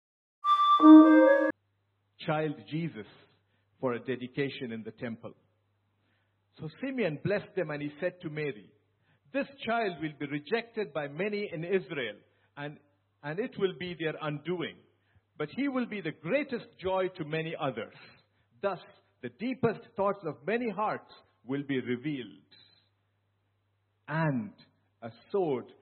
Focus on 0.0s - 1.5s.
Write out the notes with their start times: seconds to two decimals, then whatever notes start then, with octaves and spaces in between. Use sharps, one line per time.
0.44 D6
0.81 D#4
1.02 C5
1.24 C#5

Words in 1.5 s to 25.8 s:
child Jesus for a dedication in the temple. So Simeon blessed them, and he said to Mary, This child will be rejected by many in Israel, and, and it will be their undoing but he will be the greatest joy to many others. Thus, the deepest thoughts of many hearts will be revealed. And a sword